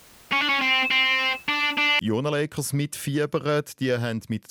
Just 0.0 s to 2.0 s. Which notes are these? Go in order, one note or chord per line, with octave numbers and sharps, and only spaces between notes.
C#4
D4
C#4
C4
C4
D4
D4